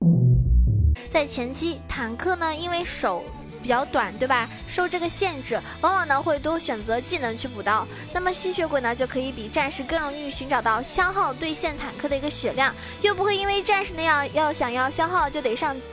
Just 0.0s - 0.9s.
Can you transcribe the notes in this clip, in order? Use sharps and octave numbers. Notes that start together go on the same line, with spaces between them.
E3
B2
G#1
A#1
G#2
D2